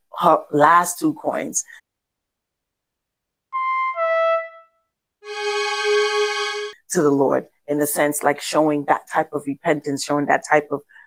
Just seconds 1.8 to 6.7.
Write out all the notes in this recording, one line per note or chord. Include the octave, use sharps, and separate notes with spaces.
C6
E5
G#4 G#5 C#6 G6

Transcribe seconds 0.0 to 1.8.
her last two coins